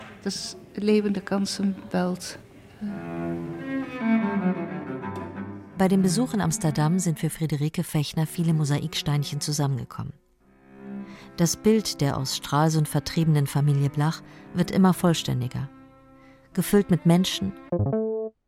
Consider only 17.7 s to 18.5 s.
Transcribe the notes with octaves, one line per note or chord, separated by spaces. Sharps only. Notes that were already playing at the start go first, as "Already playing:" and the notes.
F3
G#2
C#3
A3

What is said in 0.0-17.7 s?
das Leben der ganzen Welt. Bei dem Besuch in Amsterdam sind für Friederike Fechner viele Mosaiksteinchen zusammengekommen. Das Bild der aus Stralsund vertriebenen Familie Blach wird immer vollständiger. Gefüllt mit Menschen,